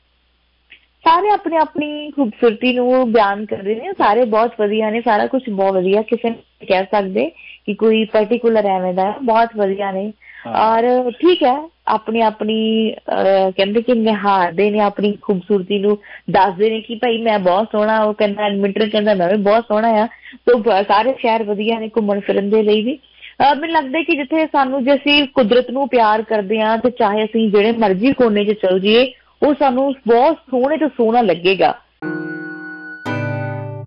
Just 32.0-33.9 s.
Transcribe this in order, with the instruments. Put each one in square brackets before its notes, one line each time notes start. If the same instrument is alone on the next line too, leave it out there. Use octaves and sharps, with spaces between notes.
[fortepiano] D#3 F3 [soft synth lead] F#6
[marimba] A2 C#3 [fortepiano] B3 D#4 A5 [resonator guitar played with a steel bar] D4 G4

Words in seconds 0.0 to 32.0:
ਸਾਰੇ ਆਪਣੀ ਆਪਣੀ ਖੂਬਸੂਰਤੀ ਨੂੰ ਬਿਆਨ ਕਰ ਰਹੇ ਨੇ। ਸਾਰੇ ਬਹੁਤ ਵਧੀਆ ਨੇ। ਸਾਰਾ ਕੁਝ ਬਹੁਤ ਵਧੀਆ। ਕਿਸੇ ਨੇ ਕਹਿ ਸਕਦੇ ਕਿ ਕੋਈ ਪਾਰਟਿਕੂਲਰ ਐਵੇਂ ਦਾ ਬਹੁਤ ਵਧੀਆ ਨੇ। ਔਰ ਠੀਕ ਹੈ ਆਪਣੀ ਆਪਣੀ ਕਹਿੰਦੇ ਕਿ ਨਿਹਾਰਦੇ ਨੇ ਆਪਣੀ ਖੂਬਸੂਰਤੀ ਨੂੰ ਦੱਸਦੇ ਨੇ ਕਿ ਭਾਈ ਮੈਂ ਬਹੁਤ ਸੋਹਣਾ ਉਹ ਕਹਿੰਦਾ ਐਡਮਿਟਰ ਕਹਿੰਦਾ ਮੈਂ ਵੀ ਬਹੁਤ ਸੋਹਣਾ ਆ। ਤੋਂ ਸਾਰੇ ਸ਼ਹਿਰ ਵਧੀਆ ਨੇ ਘੁੰਮਣ ਫਿਰਨ ਦੇ ਲਈ ਵੀ। ਮੈਨੂੰ ਲੱਗਦਾ ਕਿ ਜਿੱਥੇ ਸਾਨੂੰ ਜੇ ਅਸੀਂ ਕੁਦਰਤ ਨੂੰ ਪਿਆਰ ਕਰਦੇ ਹਾਂ ਤੇ ਚਾਹੇ ਅਸੀਂ ਜਿਹੜੇ ਮਰਜ਼ੀ ਕੋਨੇ 'ਚ ਚਲ ਜਾਈਏ ਉਹ ਸਾਨੂੰ ਬਹੁਤ ਸੋਹਣੇ ਤੋਂ ਸੋਹਣਾ ਲੱਗੇਗਾ।